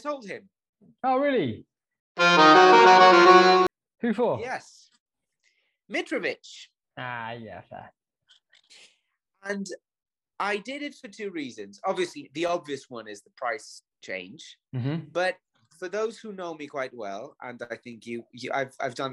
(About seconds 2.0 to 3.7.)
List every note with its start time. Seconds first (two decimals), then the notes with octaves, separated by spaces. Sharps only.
2.19 F3 F4
2.37 D#3 D#4
2.55 F#3 F#4
2.72 A#3 A#4
2.85 F#3 F#4
2.99 F#3 F#4
3.12 F3 F4
3.25 F#3 F#4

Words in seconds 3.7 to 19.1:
Who for? Yes. Mitrovic. Ah, yeah, fair. And I did it for two reasons. Obviously, the obvious one is the price change. Mm-hmm. But for those who know me quite well, and I think you, you I've, I've done